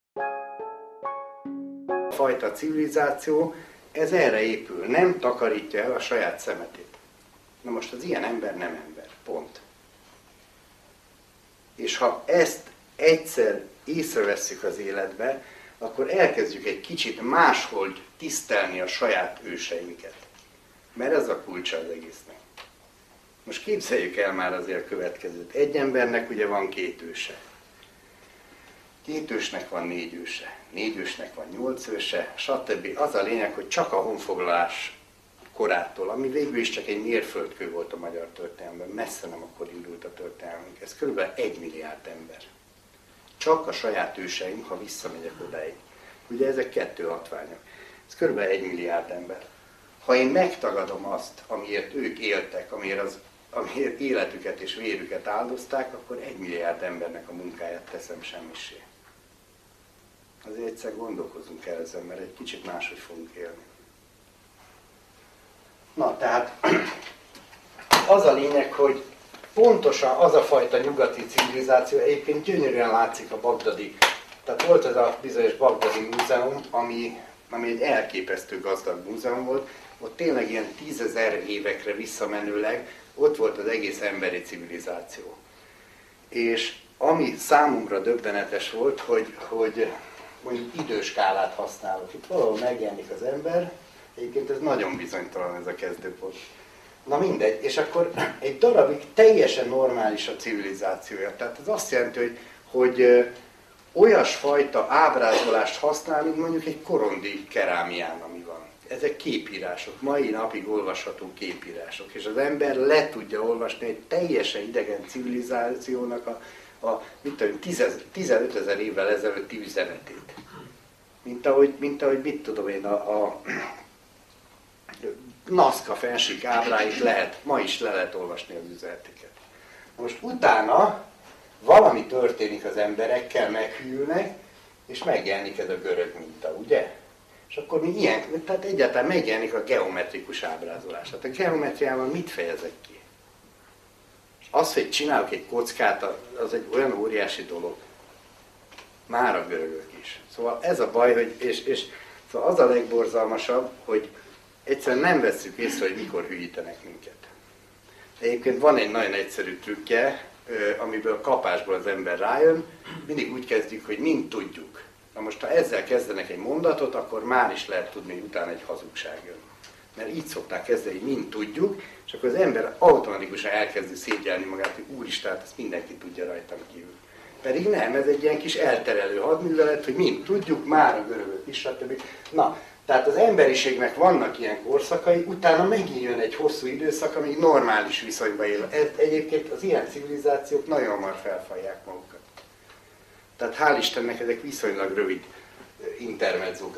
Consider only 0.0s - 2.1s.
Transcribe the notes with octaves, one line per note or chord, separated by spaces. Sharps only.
G#4 C#5 F5 G#5
A4
C#5 G#5 C#6
C#4
F#4 C#5 G#5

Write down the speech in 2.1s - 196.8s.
fajta civilizáció, ez erre épül, nem takarítja el a saját szemetét. Na most az ilyen ember nem ember, pont. És ha ezt egyszer észrevesszük az életbe, akkor elkezdjük egy kicsit máshogy tisztelni a saját őseinket. Mert ez a kulcsa az egésznek. Most képzeljük el már azért a következőt. Egy embernek ugye van két őse. Két ősnek van négy őse, négy ősnek van nyolc őse, stb. Az a lényeg, hogy csak a honfoglalás korától, ami végül is csak egy mérföldkő volt a magyar történelemben, messze nem akkor indult a történelmünk, ez kb. egy milliárd ember. Csak a saját őseim, ha visszamegyek odáig. Ugye ezek kettő hatványok. Ez kb. egy milliárd ember. Ha én megtagadom azt, amiért ők éltek, amiért, az, amiért életüket és vérüket áldozták, akkor egy milliárd embernek a munkáját teszem semmisé. Azért egyszer gondolkozunk el ezen, mert egy kicsit máshogy fogunk élni. Na, tehát az a lényeg, hogy pontosan az a fajta nyugati civilizáció egyébként gyönyörűen látszik a bagdadi. Tehát volt ez a bizonyos bagdadi múzeum, ami, ami egy elképesztő gazdag múzeum volt, ott tényleg ilyen tízezer évekre visszamenőleg ott volt az egész emberi civilizáció. És ami számomra döbbenetes volt, hogy, hogy mondjuk időskálát használok. Itt valahol megjelenik az ember, egyébként ez nagyon bizonytalan ez a kezdőpont. Na mindegy, és akkor egy darabig teljesen normális a civilizációja. Tehát ez azt jelenti, hogy, hogy olyasfajta ábrázolást használ, mint mondjuk egy korondi kerámián, ami van. Ezek képírások, mai napig olvasható képírások, és az ember le tudja olvasni egy teljesen idegen civilizációnak a, a mit tudom, 15 ezer évvel ezelőtti üzenetét. Mint ahogy, mint ahogy mit tudom én, a, a Nazca fensik ábráit lehet, ma is le lehet olvasni az üzeneteket. Most utána valami történik az emberekkel, meghűlnek, és megjelenik ez a görög minta, ugye? És akkor mi ilyen, tehát egyáltalán megjelenik a geometrikus ábrázolás. Tehát a geometriával mit fejezek ki? Az, hogy csinálok egy kockát, az egy olyan óriási dolog. Már a görögök is. Szóval ez a baj, hogy, és, és szóval az a legborzalmasabb, hogy egyszerűen nem veszük észre, hogy mikor hülyítenek minket. Egyébként van egy nagyon egyszerű trükkje, amiből kapásból az ember rájön, mindig úgy kezdjük, hogy mind tudjuk. Na most, ha ezzel kezdenek egy mondatot, akkor már is lehet tudni, hogy utána egy hazugság jön. Mert így szokták kezdeni, mind tudjuk, és akkor az ember automatikusan elkezdi szégyelni magát, hogy úristen, ezt mindenki tudja rajtam kívül. Pedig nem, ez egy ilyen kis elterelő hadművelet, hogy mind tudjuk, már a görögök is, stb. Na, tehát az emberiségnek vannak ilyen korszakai, utána megint jön egy hosszú időszak, amíg normális viszonyba él. Ez, egyébként az ilyen civilizációk nagyon hamar felfalják magukat. Tehát hál' Istennek ezek viszonylag rövid intermedzók